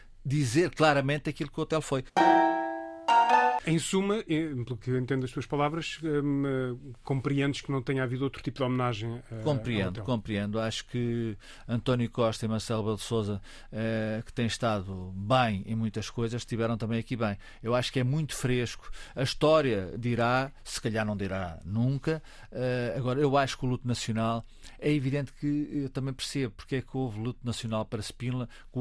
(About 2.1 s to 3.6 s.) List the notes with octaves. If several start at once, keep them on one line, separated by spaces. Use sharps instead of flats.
E4 F#4 A#4 G5
A#3 F#4 A#5
B3 A5